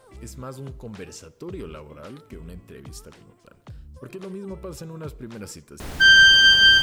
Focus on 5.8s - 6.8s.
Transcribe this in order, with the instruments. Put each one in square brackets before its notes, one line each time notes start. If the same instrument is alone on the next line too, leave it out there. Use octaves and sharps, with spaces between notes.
[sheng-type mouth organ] G6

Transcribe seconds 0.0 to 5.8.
es más un conversatorio laboral que una entrevista como tal. Porque lo mismo pasa en unas primeras citas.